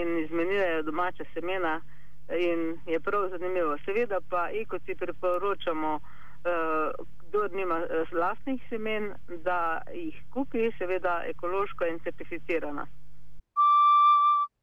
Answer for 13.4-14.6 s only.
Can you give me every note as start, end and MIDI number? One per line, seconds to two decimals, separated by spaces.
13.57 14.43 86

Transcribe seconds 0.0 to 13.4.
in izmenjujejo domače semena in je prav zanimivo. Seveda pa, si priporočamo, eh, kdo nima eh, lastnih semen, da jih kupi, seveda ekološko in certificirana.